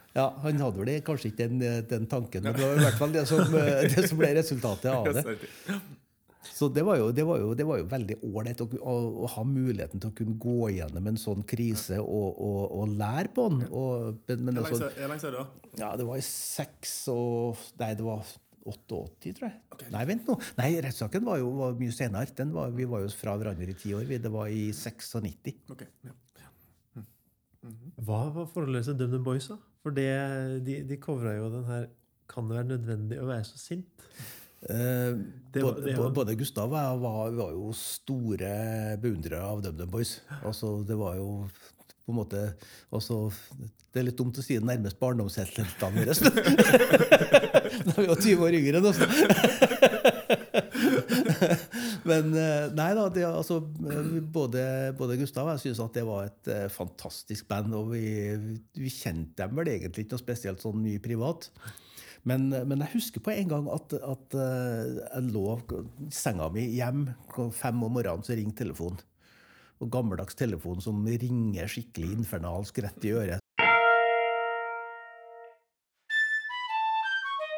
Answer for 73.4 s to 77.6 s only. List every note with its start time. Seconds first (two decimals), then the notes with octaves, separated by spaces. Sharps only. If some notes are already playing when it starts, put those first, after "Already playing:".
73.59 A#4 E5 F5
76.09 A6
76.49 B5
76.68 A5
77.04 G6
77.24 C#6
77.39 D#5